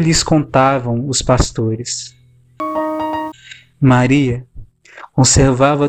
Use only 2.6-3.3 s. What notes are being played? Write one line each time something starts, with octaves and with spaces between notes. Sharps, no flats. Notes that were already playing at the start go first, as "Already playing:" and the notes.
Already playing: D#4 C#6
D#4 A#5
A#5
A#5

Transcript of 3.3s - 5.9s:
Maria conservava